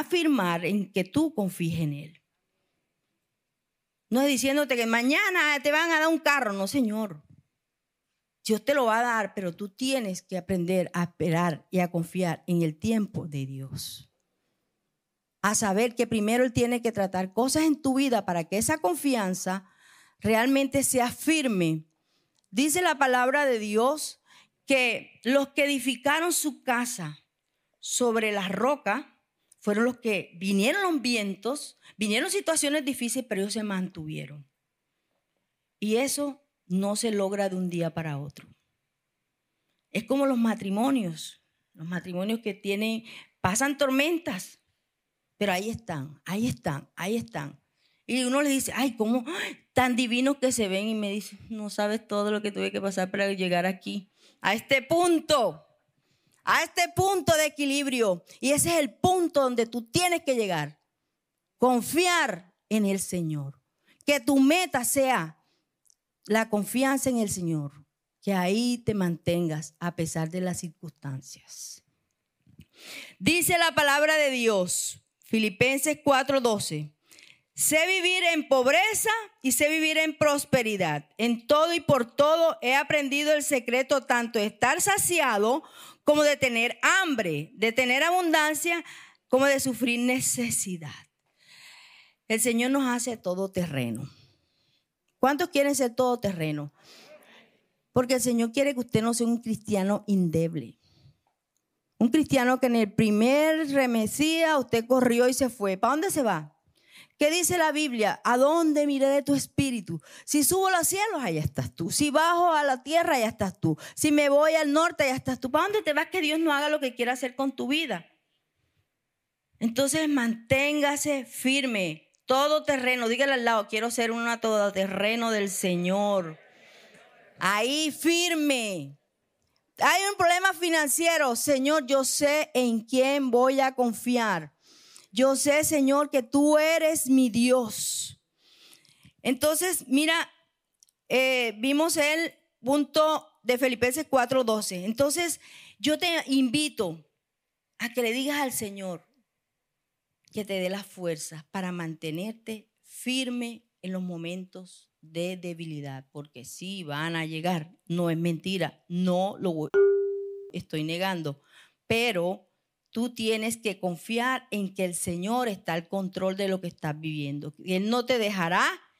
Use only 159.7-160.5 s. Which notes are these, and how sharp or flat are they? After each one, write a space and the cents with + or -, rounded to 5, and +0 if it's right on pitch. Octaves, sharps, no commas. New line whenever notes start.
G4 +25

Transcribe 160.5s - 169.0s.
estoy negando, pero tú tienes que confiar en que el Señor está al control de lo que estás viviendo, Él no te dejará